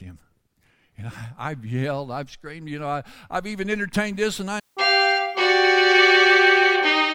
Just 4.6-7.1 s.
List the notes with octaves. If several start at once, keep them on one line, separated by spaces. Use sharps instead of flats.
G4 F5
F#4 G4 D5
D#4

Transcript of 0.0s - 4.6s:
him. And I, have yelled, I've screamed, you know, I, I've even entertained this, and I